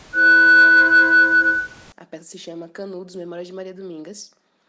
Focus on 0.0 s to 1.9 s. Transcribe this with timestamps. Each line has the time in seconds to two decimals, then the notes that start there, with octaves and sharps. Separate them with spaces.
0.14 E4 C5 F#6